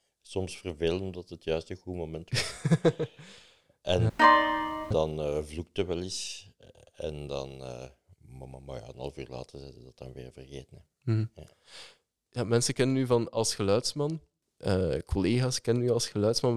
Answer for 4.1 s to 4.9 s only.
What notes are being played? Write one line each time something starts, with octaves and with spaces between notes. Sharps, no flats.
D#4 D5 C6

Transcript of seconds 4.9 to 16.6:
dan eh vloekt het wel eens. En dan, eh, maar, maar, maar ja, een half uur later zijn ze dat dan weer vergeten. hè. Mhm. Ja. Ja, mensen kennen u van als geluidsman. eh, collega's kennen u als geluidsman.